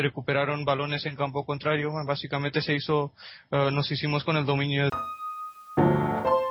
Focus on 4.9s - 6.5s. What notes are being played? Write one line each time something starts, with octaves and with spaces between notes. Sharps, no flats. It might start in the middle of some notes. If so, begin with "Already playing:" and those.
D#6
G1 D2 A2 F3 F#3
C5 A5 C6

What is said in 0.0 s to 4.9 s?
recuperaron balones en campo contrario, básicamente se hizo, eh, nos hicimos con el dominio